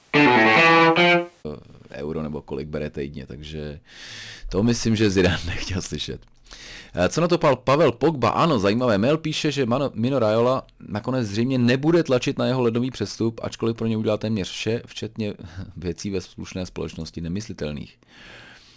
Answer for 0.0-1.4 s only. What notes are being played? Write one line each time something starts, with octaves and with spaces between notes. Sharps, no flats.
D3
B2
A2
A2
E3
F3